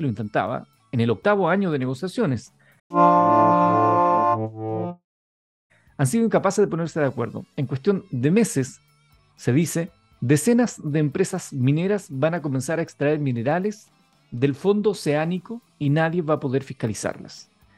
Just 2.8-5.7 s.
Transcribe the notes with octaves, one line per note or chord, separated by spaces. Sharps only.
F3 D4 F4
A2
F3
A2
F3
A2
A2
A2
F3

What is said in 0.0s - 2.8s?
lo intentaba, en el octavo año de negociaciones,